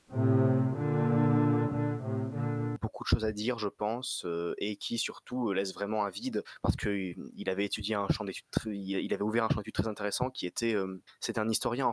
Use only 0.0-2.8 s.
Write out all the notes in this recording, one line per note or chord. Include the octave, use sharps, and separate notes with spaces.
A2 C3
A#2 D3
A#2 D3
A2 C3
A#2 D3